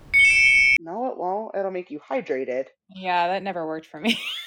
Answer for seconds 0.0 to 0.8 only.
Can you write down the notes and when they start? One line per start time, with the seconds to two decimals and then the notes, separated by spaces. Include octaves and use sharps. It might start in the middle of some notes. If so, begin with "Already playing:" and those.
0.14 C#7
0.19 G7
0.25 E7
0.30 D7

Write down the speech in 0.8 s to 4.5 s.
No, it won't. It'll make you hydrated. Yeah, that never worked for me.